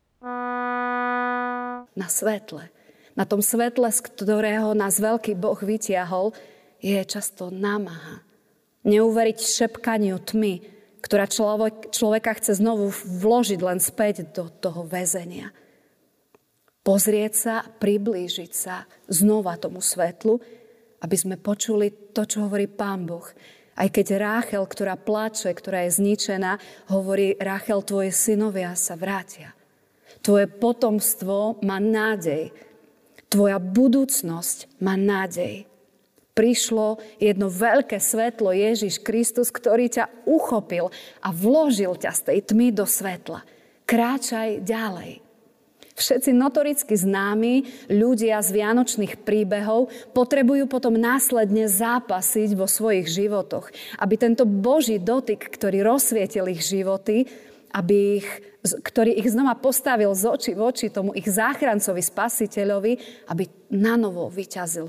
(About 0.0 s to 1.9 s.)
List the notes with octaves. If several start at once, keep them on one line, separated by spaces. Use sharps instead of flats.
B3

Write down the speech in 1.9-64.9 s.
na svetle. Na tom svetle, z ktorého nás veľký Boh vytiahol, je často námaha. Neuveriť šepkaniu tmy, ktorá človek, človeka chce znovu vložiť len späť do toho väzenia pozrieť sa, priblížiť sa znova tomu svetlu, aby sme počuli to, čo hovorí Pán Boh. Aj keď Ráchel, ktorá plače, ktorá je zničená, hovorí, Ráchel, tvoje synovia sa vrátia. Tvoje potomstvo má nádej. Tvoja budúcnosť má nádej. Prišlo jedno veľké svetlo Ježiš Kristus, ktorý ťa uchopil a vložil ťa z tej tmy do svetla. Kráčaj ďalej. Všetci notoricky známi ľudia z vianočných príbehov potrebujú potom následne zápasiť vo svojich životoch, aby tento Boží dotyk, ktorý rozsvietil ich životy, aby ich, ktorý ich znova postavil z očí v oči tomu ich záchrancovi, spasiteľovi, aby nanovo vyťazil